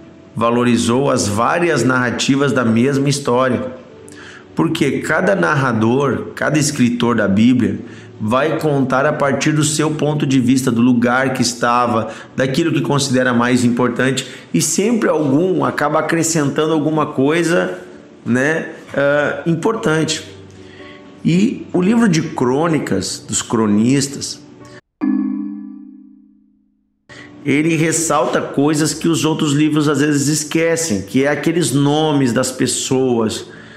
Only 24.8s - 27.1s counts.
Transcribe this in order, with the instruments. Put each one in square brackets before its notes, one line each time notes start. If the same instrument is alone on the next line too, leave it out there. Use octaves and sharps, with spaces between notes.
[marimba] G#3 C4 D4 D#4